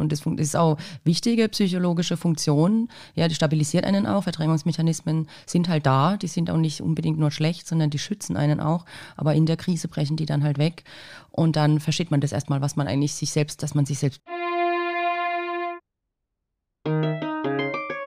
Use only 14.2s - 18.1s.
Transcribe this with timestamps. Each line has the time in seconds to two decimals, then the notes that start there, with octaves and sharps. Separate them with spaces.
14.31 F4
16.86 D#3
17.03 E5
17.22 D#4
17.44 C#3
17.59 C6
17.74 D6
17.90 C#5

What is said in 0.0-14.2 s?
Und das ist auch wichtige psychologische Funktion. Ja, die stabilisiert einen auch. Verdrängungsmechanismen sind halt da. Die sind auch nicht unbedingt nur schlecht, sondern die schützen einen auch. Aber in der Krise brechen die dann halt weg. Und dann versteht man das erstmal, was man eigentlich sich selbst, dass man sich selbst